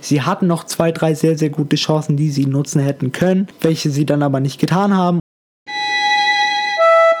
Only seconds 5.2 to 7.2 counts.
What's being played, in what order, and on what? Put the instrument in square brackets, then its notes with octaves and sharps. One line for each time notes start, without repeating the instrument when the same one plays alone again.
[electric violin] G#5 B6
[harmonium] E5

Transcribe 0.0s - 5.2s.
Sie hatten noch zwei, drei sehr, sehr gute Chancen, die sie nutzen hätten können, welche sie dann aber nicht getan haben.